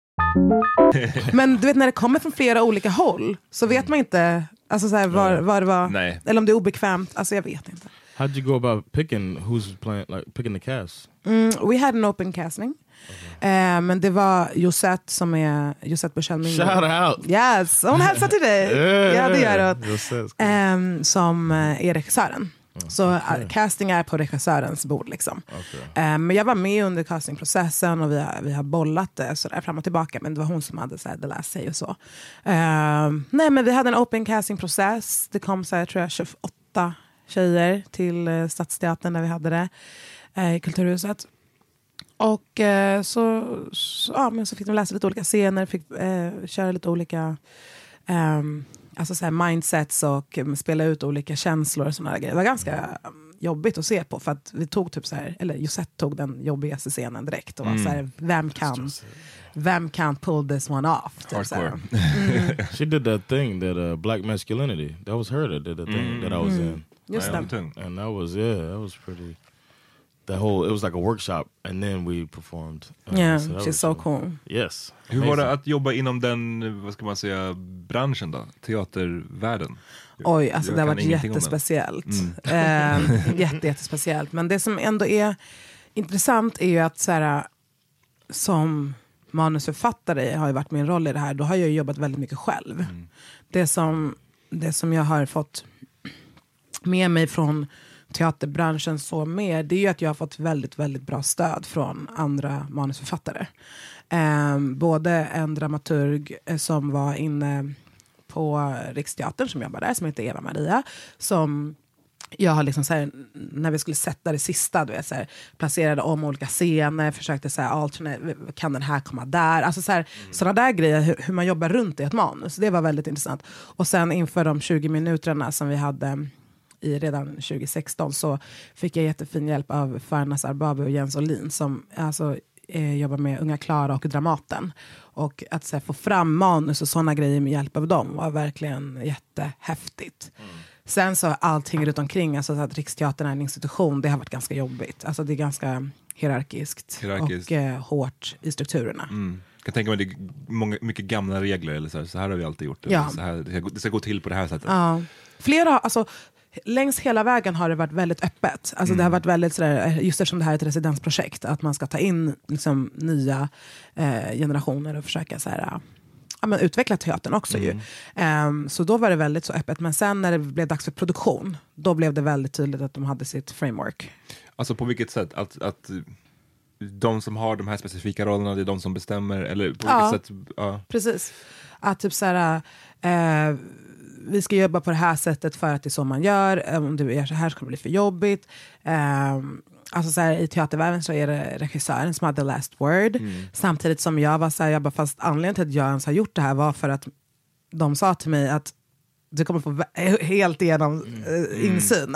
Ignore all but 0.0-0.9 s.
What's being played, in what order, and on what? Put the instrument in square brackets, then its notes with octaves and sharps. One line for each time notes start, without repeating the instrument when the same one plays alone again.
[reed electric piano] E2 A5 D#6 A6
C#2 F#3 C#4
A3 A4 F5
D#6 A6
D4 E4 F#4 C5 E5 B5